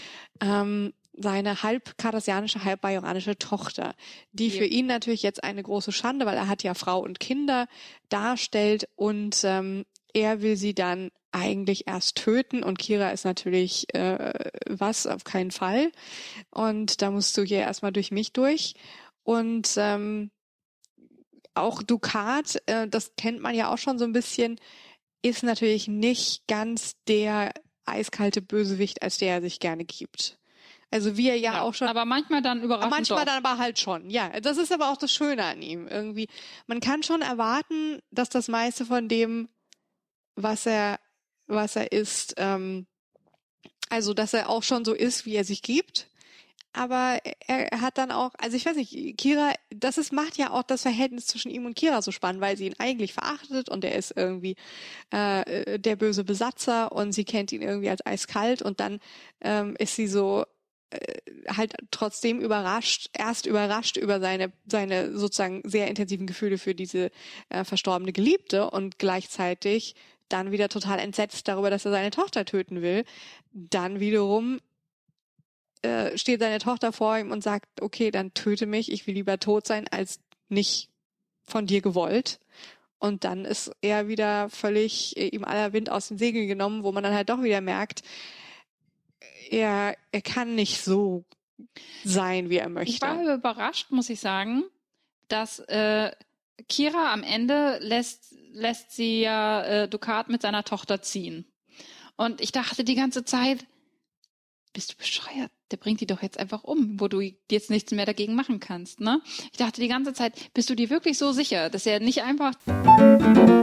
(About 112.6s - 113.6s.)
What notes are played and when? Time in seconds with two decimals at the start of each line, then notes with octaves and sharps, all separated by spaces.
112.67 G2 B3
112.84 B2 D5 A5
112.97 A3 C#4
113.20 A3 A#3 D4 E4
113.35 A3 A#3 C4 C#4 E4 F#4
113.47 A#3 F4